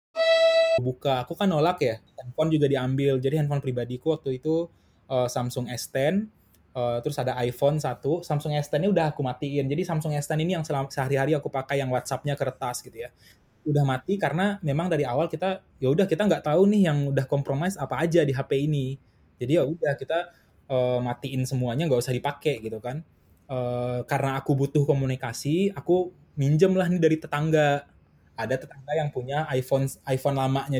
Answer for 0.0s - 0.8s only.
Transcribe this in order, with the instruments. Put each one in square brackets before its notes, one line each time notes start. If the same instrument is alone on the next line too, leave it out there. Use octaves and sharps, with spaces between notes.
[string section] E5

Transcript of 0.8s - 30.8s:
buka. Aku kan nolak ya handphone juga diambil. Jadi handphone pribadiku waktu itu uh, Samsung S10 Uh, terus ada iPhone satu, Samsung S10 ini udah aku matiin. Jadi Samsung S10 ini yang sehari-hari aku pakai yang WhatsApp-nya kertas gitu ya udah mati karena memang dari awal kita ya udah kita nggak tahu nih yang udah kompromis apa aja di HP ini. Jadi ya udah kita uh, matiin semuanya nggak usah dipakai gitu kan. Uh, karena aku butuh komunikasi aku minjem lah nih dari tetangga. Ada tetangga yang punya iPhone iPhone lamanya